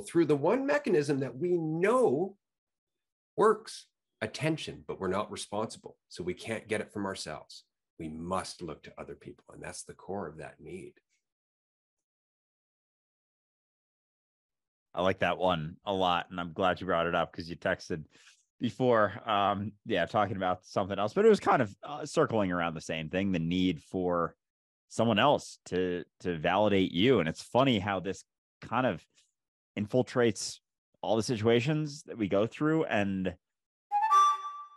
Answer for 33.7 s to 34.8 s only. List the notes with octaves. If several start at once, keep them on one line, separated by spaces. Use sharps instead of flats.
G#5
A5
D6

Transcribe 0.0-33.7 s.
through the one mechanism that we know works attention, but we're not responsible. So we can't get it from ourselves. We must look to other people. And that's the core of that need. I like that one a lot. And I'm glad you brought it up because you texted before um yeah talking about something else but it was kind of uh, circling around the same thing the need for someone else to to validate you. And it's funny how this kind of infiltrates all the situations that we go through and